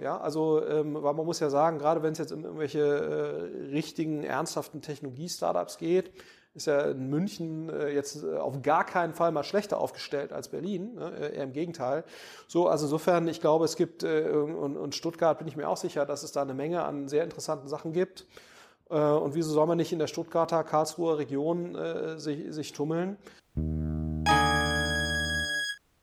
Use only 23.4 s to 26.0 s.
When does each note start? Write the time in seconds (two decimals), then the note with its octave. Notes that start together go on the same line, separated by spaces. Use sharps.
23.57 D#2
24.26 D3 D#4 G#5 G#6